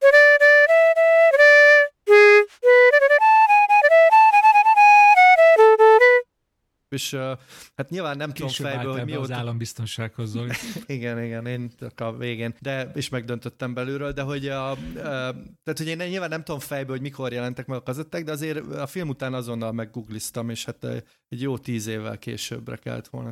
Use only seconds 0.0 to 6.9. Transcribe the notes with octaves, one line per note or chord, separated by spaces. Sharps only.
C#5
D5
D5
E5
E5
C#5
D5
G#4
B4
D5
C#5
D5
A5
G#5
G#5
D5
E5
A5
G#5
A5
G#5
A5
G#5
F#5
E5
A4
A4
B4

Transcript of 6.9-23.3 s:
és hát nyilván nem később tudom fejből, hogy mióta... az állambiztonsághoz, igen, igen, én a végén, de is megdöntöttem belülről, de hogy a, a, tehát, hogy én nyilván nem tudom fejből, hogy mikor jelentek meg a kazetták, de azért a film után azonnal meggoogliztam, és hát egy jó tíz évvel későbbre kellett volna